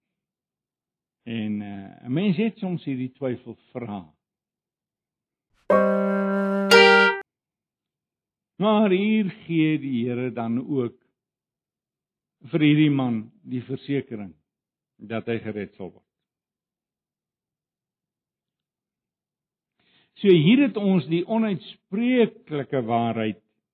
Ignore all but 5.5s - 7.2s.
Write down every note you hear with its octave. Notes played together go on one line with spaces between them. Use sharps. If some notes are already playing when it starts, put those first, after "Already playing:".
G3 C5 D#5 C#6
G4 A#4 G5 A#5 B6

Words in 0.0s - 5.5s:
En uh, 'n mens het soms hierdie twyfel vra.